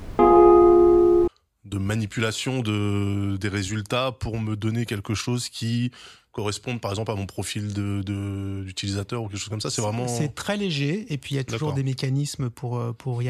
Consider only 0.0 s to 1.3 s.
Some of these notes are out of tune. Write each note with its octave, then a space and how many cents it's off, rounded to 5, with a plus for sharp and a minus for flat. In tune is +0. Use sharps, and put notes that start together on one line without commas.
B3 +0 F4 +0 G#4 +0